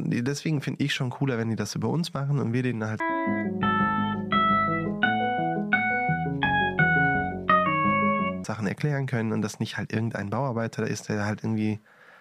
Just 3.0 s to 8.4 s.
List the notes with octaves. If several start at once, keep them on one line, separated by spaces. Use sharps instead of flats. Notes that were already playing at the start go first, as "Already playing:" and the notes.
Already playing: E4
C#4
G#2
F#3
G#1 A4
G#1
G#2
F#3
G#1 E5
G#1
E3
G#3
A2 F#5
B3
E3
G#3
A2 F#5
B3
E2
C#3
F#1 G#5
F#3
E2 F#5
C#3
F#1
F#3
F#2 D#5
D#3 C#5
G#1
G#3
F#2